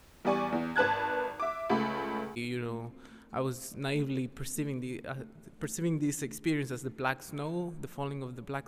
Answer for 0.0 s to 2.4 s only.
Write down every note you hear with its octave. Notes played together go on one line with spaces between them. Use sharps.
E2 G3 D5 G#5 C#6
E2
G#1 B4 A5 F#6 G#6
E5 D6
C#2 A3 B5